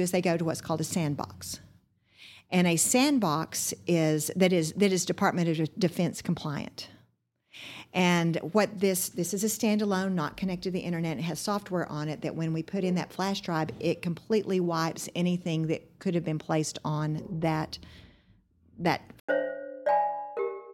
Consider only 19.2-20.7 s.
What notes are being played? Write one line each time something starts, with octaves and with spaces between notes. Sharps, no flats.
D4 C5 C#5 E5
D5 E5 G#5 B5
G4 A#4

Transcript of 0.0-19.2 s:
is they go to what's called a sandbox, and a sandbox is that is that is Department of Defense compliant. And what this this is a standalone, not connected to the internet. It has software on it that when we put in that flash drive, it completely wipes anything that could have been placed on that that